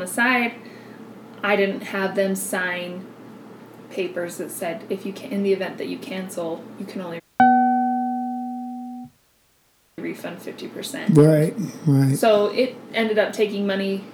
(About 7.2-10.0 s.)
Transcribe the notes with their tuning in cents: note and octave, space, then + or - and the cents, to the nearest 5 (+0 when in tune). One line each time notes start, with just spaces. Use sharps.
B3 -15 F#5 +45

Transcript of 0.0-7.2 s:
the side, I didn't have them sign papers that said if you can in the event that you cancel, you can only